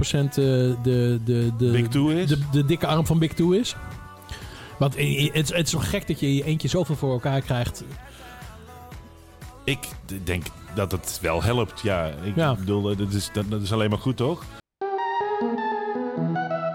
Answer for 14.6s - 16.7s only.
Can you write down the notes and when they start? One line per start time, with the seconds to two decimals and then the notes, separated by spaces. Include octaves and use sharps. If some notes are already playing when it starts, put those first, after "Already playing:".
14.81 G4
14.98 A#5
15.21 G#4
15.41 A#3
15.58 A5
15.72 G#4
15.95 B3
16.17 E3
16.36 F#5
16.51 E5